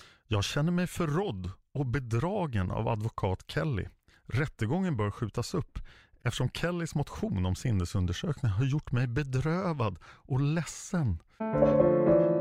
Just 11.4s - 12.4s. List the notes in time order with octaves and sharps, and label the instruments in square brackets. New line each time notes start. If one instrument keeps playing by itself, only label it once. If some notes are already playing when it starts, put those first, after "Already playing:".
Already playing: [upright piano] A3
[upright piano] D3 [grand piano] C5
[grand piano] C#5
C5
[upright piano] F3 [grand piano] C#5
[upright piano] E3 [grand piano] D5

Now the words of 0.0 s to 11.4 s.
Jag känner mig förrådd och bedragen av advokat Kelly. Rättegången bör skjutas upp eftersom Kellys motion om sinnesundersökning har gjort mig bedrövad och ledsen.